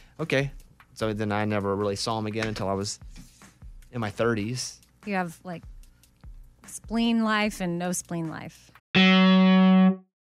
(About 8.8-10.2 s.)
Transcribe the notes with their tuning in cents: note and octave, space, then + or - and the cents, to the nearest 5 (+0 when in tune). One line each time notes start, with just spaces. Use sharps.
F#3 +25